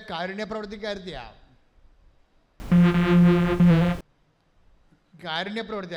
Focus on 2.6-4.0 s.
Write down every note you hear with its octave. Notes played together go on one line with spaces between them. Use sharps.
F3
F3
F3
E3
F3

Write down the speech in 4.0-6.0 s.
കാരുണ്യ പ്രവൃത്തി